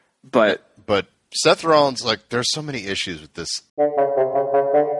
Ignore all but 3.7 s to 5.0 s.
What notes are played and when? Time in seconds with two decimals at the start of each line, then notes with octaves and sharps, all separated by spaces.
3.78 D3
3.97 C#3
4.16 C3
4.35 C#3
4.53 C#3
4.73 D3